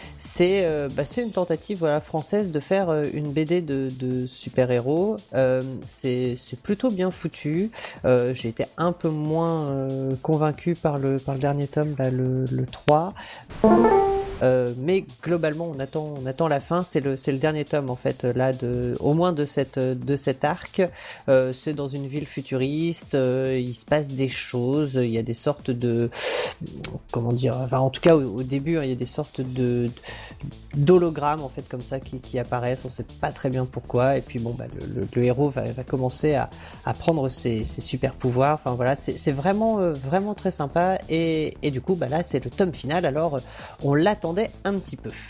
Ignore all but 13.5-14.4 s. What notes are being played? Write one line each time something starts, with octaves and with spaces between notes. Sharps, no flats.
A3
F4
A#3
A4
G4